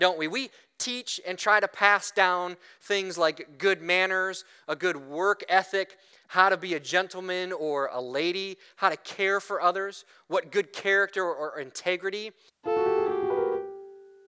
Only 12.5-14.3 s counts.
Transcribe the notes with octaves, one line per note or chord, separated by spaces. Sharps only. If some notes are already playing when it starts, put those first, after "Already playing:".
F4 A4
F#4
G4
G#4
F#4 G4
F#4
B4
A#4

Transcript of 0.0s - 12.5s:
don't we? We teach and try to pass down things like good manners, a good work ethic, how to be a gentleman or a lady, how to care for others, what good character or integrity